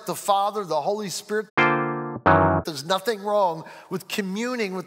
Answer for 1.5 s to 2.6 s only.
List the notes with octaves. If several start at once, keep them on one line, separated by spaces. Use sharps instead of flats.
D3 A#3 F4 C5 G5 A5
F#2 D#3 E3 F#3